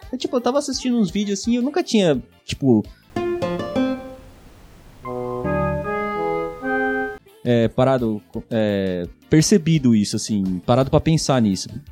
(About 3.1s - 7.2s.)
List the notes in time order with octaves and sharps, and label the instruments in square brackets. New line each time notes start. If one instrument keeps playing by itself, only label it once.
[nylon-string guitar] F4
F3
D5
C4
[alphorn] B2 [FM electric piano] C6
[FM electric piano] D#2 D3 F#3 [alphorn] D4 [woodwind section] E4 G#4
[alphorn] G#3 [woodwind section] G#4 [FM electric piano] D#6
[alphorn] E3
[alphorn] C4 [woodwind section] G#4 G5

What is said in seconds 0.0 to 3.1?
é, tipo, eu tava assistindo uns vídeos assim, eu nunca tinha, tipo,